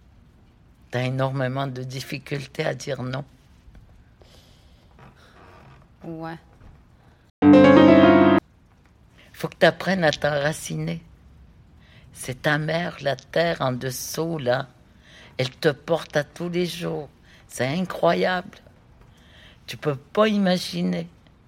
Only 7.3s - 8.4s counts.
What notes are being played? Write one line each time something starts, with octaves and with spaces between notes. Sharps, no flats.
G2 D3
C4
C#4
D#4
E4
F4